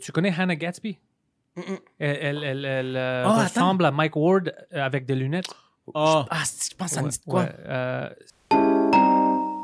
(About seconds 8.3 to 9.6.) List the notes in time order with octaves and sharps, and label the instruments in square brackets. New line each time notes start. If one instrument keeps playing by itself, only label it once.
[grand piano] G#3 C#4 E4 G4 [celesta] A5
[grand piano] G3 C4 D#4 [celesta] A#5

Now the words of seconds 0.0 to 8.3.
Tu connais Hannah Gatsby? Elle, elle, elle- elle, euh, Oh, ressemble à Mike Ward euh, avec des lunettes. Ah, Ah, je pense que ça me dit de quoi? ouais, euh,